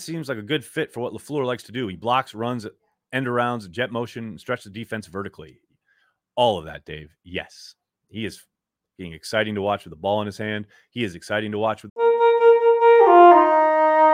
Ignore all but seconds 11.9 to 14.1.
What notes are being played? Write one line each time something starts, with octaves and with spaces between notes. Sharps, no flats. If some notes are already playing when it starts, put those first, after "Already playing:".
A#4
A#4
A#4
A#4
A#4
G4
F4
D#4